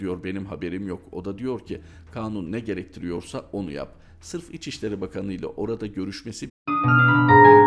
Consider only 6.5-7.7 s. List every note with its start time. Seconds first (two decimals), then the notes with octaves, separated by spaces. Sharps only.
6.67 D4 D#6
6.83 B2 F6
6.98 D4
7.08 B5
7.14 B2
7.28 G#2 A#5
7.44 G#3 G#5